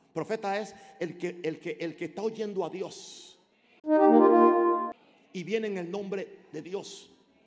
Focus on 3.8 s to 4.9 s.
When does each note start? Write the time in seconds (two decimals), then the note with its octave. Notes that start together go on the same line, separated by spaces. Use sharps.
3.87 D#4
3.97 G4
4.08 A#3
4.18 F4
4.29 F4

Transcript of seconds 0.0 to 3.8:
Profeta es el que, el que, el que está oyendo a Dios